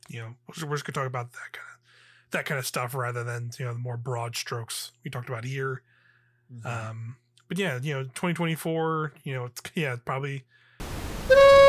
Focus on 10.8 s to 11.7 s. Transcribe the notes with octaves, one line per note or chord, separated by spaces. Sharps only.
C5
C#5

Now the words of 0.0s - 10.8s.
You know, we're just, gonna talk about that kind of that kind of stuff rather than you know the more broad strokes we talked about here. Mhm. Um, but yeah, you know, 2024, you know, it's, yeah, probably